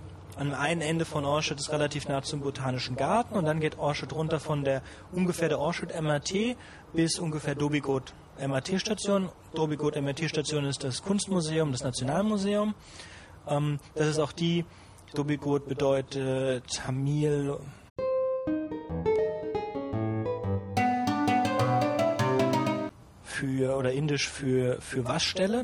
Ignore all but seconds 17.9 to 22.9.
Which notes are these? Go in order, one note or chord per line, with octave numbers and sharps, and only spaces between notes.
C5
D#4
A#4
E2
A4
D#5
D#4
G#4
C#4
A2
B4
G2
B3
D4
B3
C5
B2
D4
E4
C3
E4
D#4
D#4